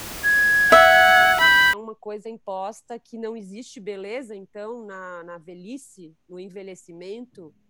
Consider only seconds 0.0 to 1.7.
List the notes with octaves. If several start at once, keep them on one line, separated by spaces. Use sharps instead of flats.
G#6
E5 F#5
B5 G6